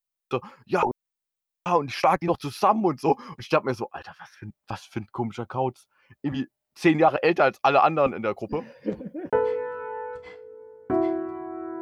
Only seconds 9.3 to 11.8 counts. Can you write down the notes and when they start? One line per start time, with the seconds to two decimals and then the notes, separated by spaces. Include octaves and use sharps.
9.33 A4 B4
10.90 E4 F#4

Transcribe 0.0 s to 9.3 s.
So, ja, und, ich schlag die noch zusammen und so. Und ich dachte mir so, Alter, was für, ein- was für ein komischer Kauz. Irgendwie zehn Jahre älter als alle anderen in der Gruppe.